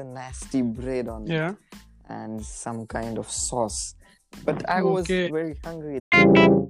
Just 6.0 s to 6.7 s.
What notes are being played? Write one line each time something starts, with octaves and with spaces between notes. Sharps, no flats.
F2 C#3 E3 G3 F4
E4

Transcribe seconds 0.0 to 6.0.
a nasty bread on it. And some kind of sauce. But I was Okay. very hungry